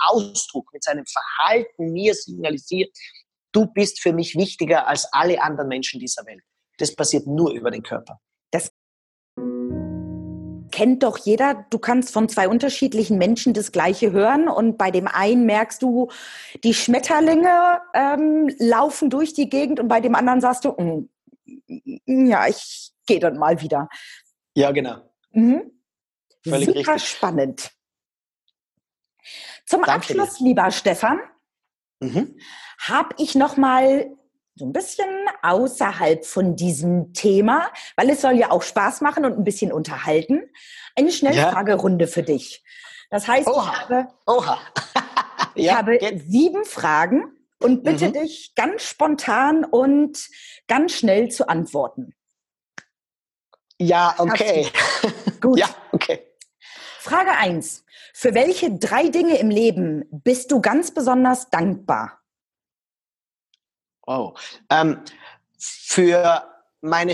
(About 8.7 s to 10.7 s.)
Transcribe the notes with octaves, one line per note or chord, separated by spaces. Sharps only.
B3 F#4
F2 A#2 F3 D#4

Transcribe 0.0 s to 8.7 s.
Ausdruck, mit seinem Verhalten mir signalisiert, du bist für mich wichtiger als alle anderen Menschen dieser Welt. Das passiert nur über den Körper. Das